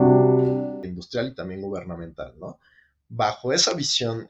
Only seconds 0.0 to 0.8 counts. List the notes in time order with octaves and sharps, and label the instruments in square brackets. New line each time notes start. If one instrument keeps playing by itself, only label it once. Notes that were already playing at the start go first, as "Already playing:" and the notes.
Already playing: [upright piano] C3 G3 D4 F#4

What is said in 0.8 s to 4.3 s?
industrial y también gubernamental, ¿no? Bajo esa visión,